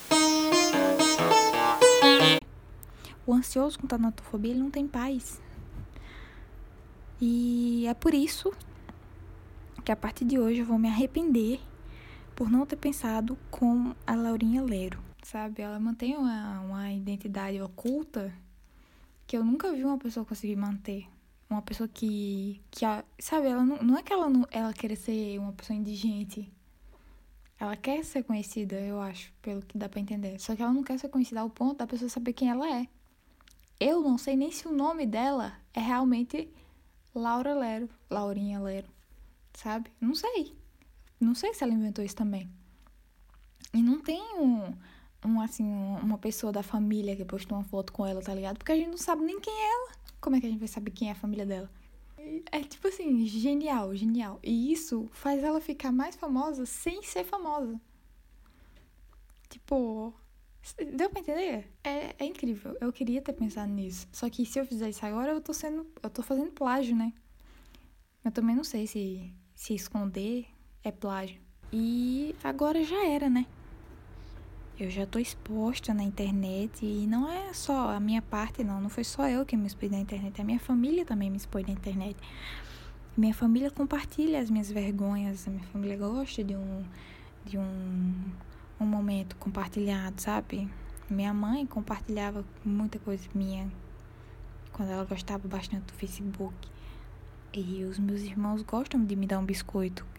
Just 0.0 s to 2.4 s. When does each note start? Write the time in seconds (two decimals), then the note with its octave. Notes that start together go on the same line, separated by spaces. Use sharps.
0.11 D#4
0.52 F4
0.73 F#2
0.99 D#4
1.18 E2
1.31 A4
1.53 A#2
1.81 B4
2.02 C#4
2.20 D#3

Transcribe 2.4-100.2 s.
O ansioso com tanatofobia, ele não tem paz. E é por isso que a partir de hoje eu vou me arrepender por não ter pensado com a Laurinha Leiro sabe? Ela mantém uma, uma identidade oculta que eu nunca vi uma pessoa conseguir manter. Uma pessoa que, que sabe, ela não, não é que ela, não, ela queira ser uma pessoa indigente. Ela quer ser conhecida, eu acho, pelo que dá pra entender. Só que ela não quer ser conhecida ao ponto da pessoa saber quem ela é. Eu não sei nem se o nome dela é realmente Laura Lero, Laurinha Lero, sabe? Não sei. Não sei se ela inventou isso também. E não tem um, um, assim, uma pessoa da família que postou uma foto com ela, tá ligado? Porque a gente não sabe nem quem é ela. Como é que a gente vai saber quem é a família dela? É tipo assim, genial, genial. E isso faz ela ficar mais famosa sem ser famosa. Tipo, deu pra entender? É, é incrível. Eu queria ter pensado nisso. Só que se eu fizer isso agora, eu tô sendo. Eu tô fazendo plágio, né? Eu também não sei se, se esconder é plágio. E agora já era, né? Eu já tô exposta na internet e não é só a minha parte, não. Não foi só eu que me expus na internet, a minha família também me expôs na internet. Minha família compartilha as minhas vergonhas, a minha família gosta de um, de um, um momento compartilhado, sabe? Minha mãe compartilhava muita coisa minha quando ela gostava bastante do Facebook. E os meus irmãos gostam de me dar um biscoito.